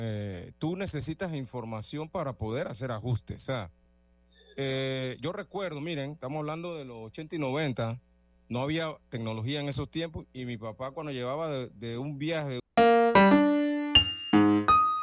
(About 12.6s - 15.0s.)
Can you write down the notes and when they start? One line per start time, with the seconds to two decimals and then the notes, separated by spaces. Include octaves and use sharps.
12.77 A#3
13.15 G3
13.31 D4
13.95 F7
14.33 G#2
14.68 D#6